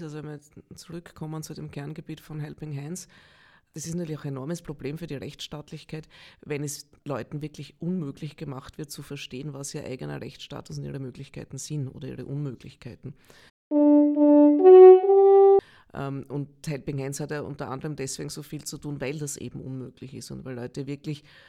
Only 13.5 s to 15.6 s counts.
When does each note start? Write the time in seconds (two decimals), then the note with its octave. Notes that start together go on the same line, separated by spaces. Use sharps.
13.71 D4
14.16 D4
14.60 F#4
15.04 G4